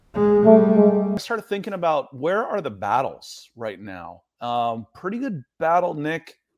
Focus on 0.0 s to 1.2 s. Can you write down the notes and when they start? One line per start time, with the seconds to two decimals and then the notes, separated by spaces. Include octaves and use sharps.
0.14 G#3
0.45 G3 A3
0.76 G#3